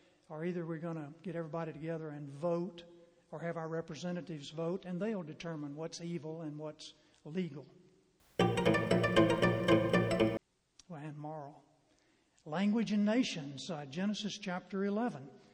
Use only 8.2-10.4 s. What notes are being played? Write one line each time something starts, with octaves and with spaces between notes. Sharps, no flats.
A#1 G4
A#4
A2 E3
D5
A#1 E5
D5
A2 E3 C5
A#4
A#1 D5
A2 E3 C5
A#1 D5
E5
A2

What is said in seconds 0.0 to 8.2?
Or either we're going to get everybody together and vote or have our representatives vote, and they'll determine what's evil and what's legal